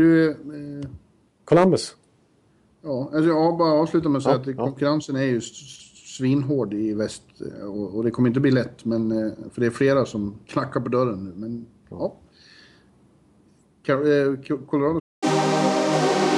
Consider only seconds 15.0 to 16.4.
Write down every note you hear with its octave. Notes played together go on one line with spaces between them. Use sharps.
D#3 G3 C4 D#4 G4
G4
F#4